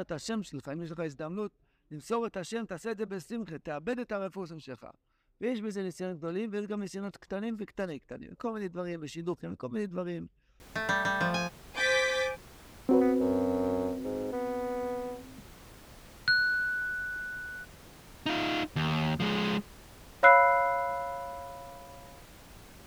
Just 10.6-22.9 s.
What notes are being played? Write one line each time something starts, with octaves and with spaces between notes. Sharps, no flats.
A3
G3
G3
F3
G#5
C5 G#5 D6 G6 A6 B6
F#3 C4 F#4 B4
B3
F#2
G#2
B3
F#6
D#4 F4
D#2
F3 G#3
C#5 F5 B5 E6 F#6 C7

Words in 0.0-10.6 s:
את השם שלך, אם יש לך הזדמנות למסור את השם, תעשה את זה בשמחה, תאבד את הרפורסים שלך. ויש בזה ניסיונות גדולים, ויש גם ניסיונות קטנים וקטנים קטנים, כל מיני דברים, בשידוכים, כל מיני דברים.